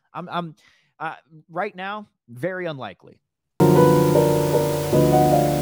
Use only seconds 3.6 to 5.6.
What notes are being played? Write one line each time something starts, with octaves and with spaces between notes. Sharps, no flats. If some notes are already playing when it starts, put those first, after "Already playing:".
Already playing: F#2 D3 F3 A#4
B4
A#4 D5
A#4 D5
D2 D3 F3 B4 D#5
D#5 F#5
D5 F5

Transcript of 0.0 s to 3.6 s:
I'm, I'm uh, right now very unlikely,